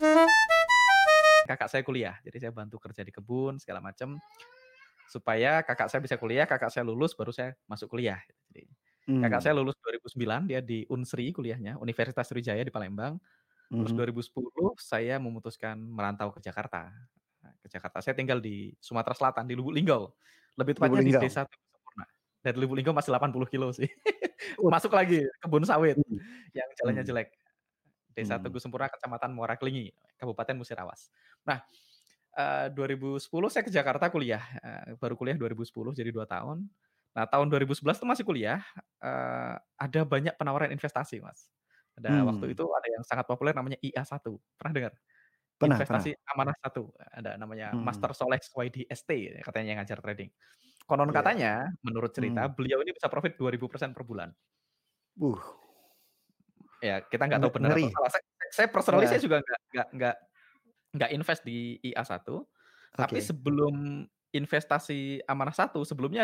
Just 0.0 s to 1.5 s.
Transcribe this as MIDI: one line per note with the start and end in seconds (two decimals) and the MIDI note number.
0.01 0.14 63
0.15 0.24 64
0.27 0.43 81
0.50 0.62 76
0.69 0.88 83
0.88 1.04 79
1.07 1.19 75
1.22 1.39 75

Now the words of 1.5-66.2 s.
kakak saya kuliah. Jadi saya bantu kerja di kebun segala macam supaya kakak saya bisa kuliah kakak saya lulus baru saya masuk kuliah. Jadi hmm. kakak saya lulus 2009 dia di Unsri kuliahnya Universitas Sriwijaya di Palembang. Terus hmm. 2010 saya memutuskan merantau ke Jakarta. Nah, ke Jakarta. Saya tinggal di Sumatera Selatan di Lubuk Linggau. Lebih tepatnya di desa dari Lubuk Linggau masih 80 kilo sih. Masuk lagi kebun sawit hmm. yang jalannya hmm. jelek. Desa hmm. Teguh Sempurna, Kecamatan Muara Kelingi, Kabupaten Musirawas. Nah, uh, 2010 saya ke Jakarta kuliah, uh, baru kuliah 2010 jadi dua tahun. Nah tahun 2011 itu masih kuliah, uh, ada banyak penawaran investasi mas. Ada hmm. waktu itu ada yang sangat populer namanya IA1, pernah dengar? Pernah, investasi pernah. amanah satu, ada namanya hmm. Master Solex YDST katanya yang ngajar trading. Konon yeah. katanya, menurut cerita, hmm. beliau ini bisa profit 2000% per bulan. Uh. Ya kita nggak tahu benar atau salah. Saya, saya personally yeah. saya juga nggak nggak nggak nggak invest di IA1, okay. tapi sebelum investasi amanah satu, sebelumnya